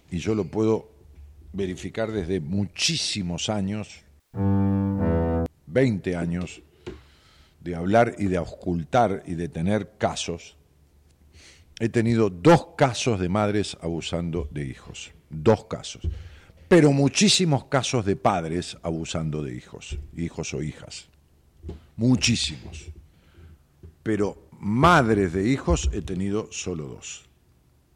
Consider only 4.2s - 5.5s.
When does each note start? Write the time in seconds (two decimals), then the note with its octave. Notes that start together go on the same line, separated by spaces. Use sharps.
4.34 G2
4.98 E2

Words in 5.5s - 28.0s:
20 años, de hablar y de ocultar y de tener casos, he tenido dos casos de madres abusando de hijos, dos casos, pero muchísimos casos de padres abusando de hijos, hijos o hijas, muchísimos, pero madres de hijos he tenido solo dos,